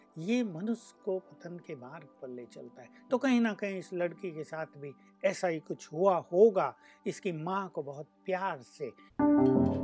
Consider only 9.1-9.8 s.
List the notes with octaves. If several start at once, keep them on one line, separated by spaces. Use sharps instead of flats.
D4
C3
F#1